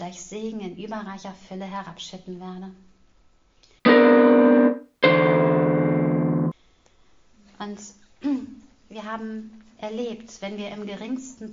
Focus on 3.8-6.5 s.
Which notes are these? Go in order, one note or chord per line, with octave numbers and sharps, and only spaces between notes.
B3 C4 D4 A#4
E2 D3 C5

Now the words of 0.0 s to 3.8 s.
euch Segen in überreicher Fülle herabschütten werde.